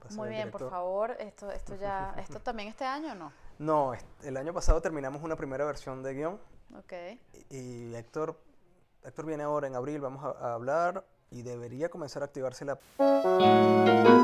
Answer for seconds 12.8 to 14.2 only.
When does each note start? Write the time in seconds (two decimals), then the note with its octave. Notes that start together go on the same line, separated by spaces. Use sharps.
12.99 C#4 E5
13.24 F#3
13.40 A2 G#3 F#5
13.86 F4 A#4
14.04 A#3 B3 F#4 G#4 B5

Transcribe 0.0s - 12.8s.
Muy bien, por favor, esto, esto ya, esto también este año o no? No, el año pasado terminamos una primera versión de guion Ok. y, y Héctor, Héctor viene ahora en abril, vamos a, a hablar y debería comenzar a activarse la